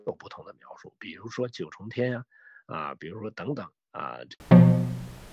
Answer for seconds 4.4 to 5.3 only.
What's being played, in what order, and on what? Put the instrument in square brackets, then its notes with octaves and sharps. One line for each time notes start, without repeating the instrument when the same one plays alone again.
[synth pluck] B2 F3 F#3 B3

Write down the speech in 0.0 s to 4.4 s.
不同的描述，比如说九重天呀，啊，比如说等等啊，